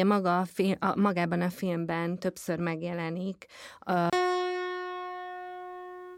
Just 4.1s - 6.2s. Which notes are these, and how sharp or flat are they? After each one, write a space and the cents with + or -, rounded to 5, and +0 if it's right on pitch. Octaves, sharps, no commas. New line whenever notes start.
F#4 -40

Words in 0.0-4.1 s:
maga a film, a, magában a filmben többször megjelenik,